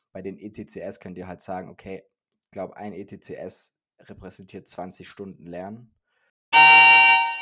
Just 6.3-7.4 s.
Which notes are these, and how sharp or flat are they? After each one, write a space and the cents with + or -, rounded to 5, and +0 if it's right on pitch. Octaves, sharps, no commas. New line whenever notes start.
G5 -30 A#5 -15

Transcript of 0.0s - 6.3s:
Bei den ETCS könnt ihr halt sagen, okay, ich glaube, ein ETCS repräsentiert 20 Stunden Lernen